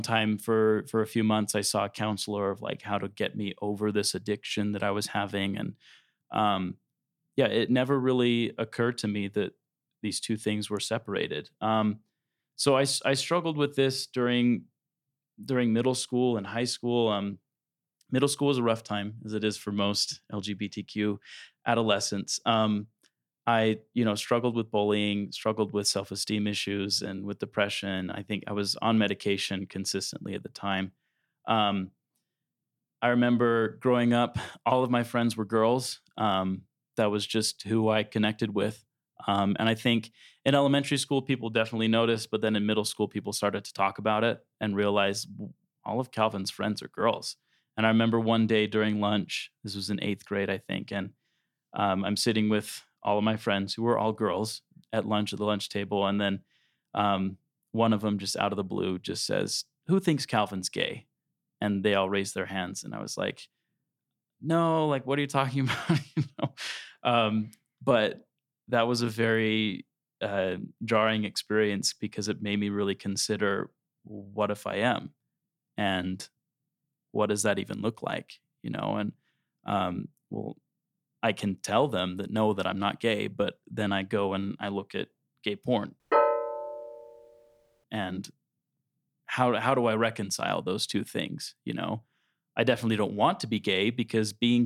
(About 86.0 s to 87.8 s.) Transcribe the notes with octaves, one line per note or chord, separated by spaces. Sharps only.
E4 F#4 A#4 C#5 D5 A5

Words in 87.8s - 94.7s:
and how how do I reconcile those two things? You know, I definitely don't want to be gay because being